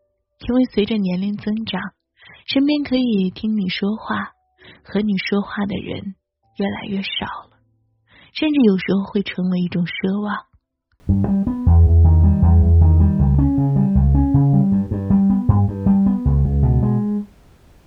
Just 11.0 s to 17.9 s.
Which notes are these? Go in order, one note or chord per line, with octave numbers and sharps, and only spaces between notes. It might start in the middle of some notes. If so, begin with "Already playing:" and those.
G2
G3
B3
E2
E2
D#3
G3
E2
E2
D#3
G3
C#2
C#4
C#3
G3
C#2
C#4
C#3
G3
G2
G2
G3
B3
G2
G2
G3
B3
C#2
C#2
B2
G#3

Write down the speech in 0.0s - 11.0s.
因为随着年龄增长，身边可以听你说话、和你说话的人越来越少了，甚至有时候会成为一种奢望。